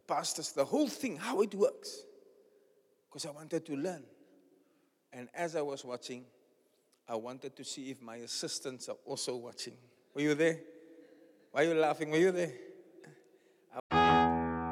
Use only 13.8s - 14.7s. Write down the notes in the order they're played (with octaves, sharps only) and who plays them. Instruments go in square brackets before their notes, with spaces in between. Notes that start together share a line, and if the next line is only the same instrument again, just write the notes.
[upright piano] E2 [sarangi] G#4
[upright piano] E2